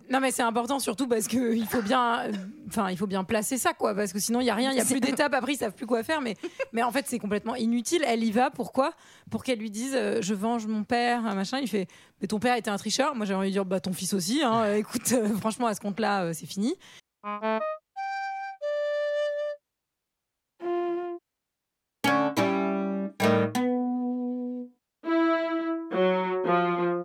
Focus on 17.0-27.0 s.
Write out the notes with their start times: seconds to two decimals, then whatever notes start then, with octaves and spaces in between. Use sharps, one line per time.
17.25 G#3
17.42 A3
17.60 D#5
17.96 G5
18.61 D5
20.61 F4
22.04 D3 C#4
22.37 G3 C#4 E4
23.20 A2 D#3 G3
23.55 B3
25.06 E4
25.92 F#3
26.45 F3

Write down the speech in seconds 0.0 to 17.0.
Non mais c'est important surtout parce que il faut bien, euh, enfin il faut bien placer ça quoi, parce que sinon il y a rien, il y a plus d'étapes. Après ils savent plus quoi faire, mais mais en fait c'est complètement inutile. Elle y va, pourquoi? Pour qu'elle lui dise euh, je venge mon père, un machin. Il fait mais ton père était un tricheur. Moi j'ai envie de dire bah ton fils aussi. Hein. Euh, Écoute, euh, franchement à ce compte-là euh, c'est fini.